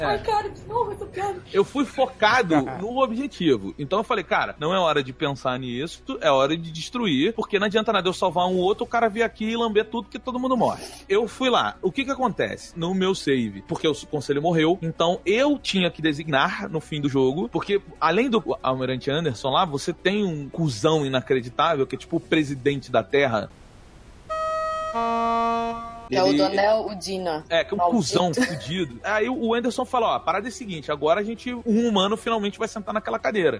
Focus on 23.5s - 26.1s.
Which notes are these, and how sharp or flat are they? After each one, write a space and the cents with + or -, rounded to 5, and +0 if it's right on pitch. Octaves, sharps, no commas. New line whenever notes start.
D#5 +35
A#3 -15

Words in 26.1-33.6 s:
É o Ele- Donel Udina. é, que é um Maldito. cuzão fudido. Aí o Anderson falou: ó, a parada é a seguinte: agora a gente, um humano finalmente vai sentar naquela cadeira.